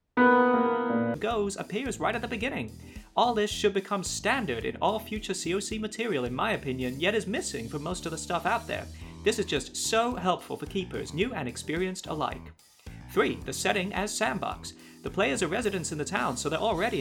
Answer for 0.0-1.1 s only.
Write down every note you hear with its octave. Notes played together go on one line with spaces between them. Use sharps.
A#3 B3 B4
A#3
A#2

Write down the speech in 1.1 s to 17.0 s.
goes appears right at the beginning. All this should become standard in all future COC material, in my opinion, yet is missing for most of the stuff out there. This is just so helpful for keepers, new and experienced alike. 3. The setting as sandbox. The players are residents in the town, so they're already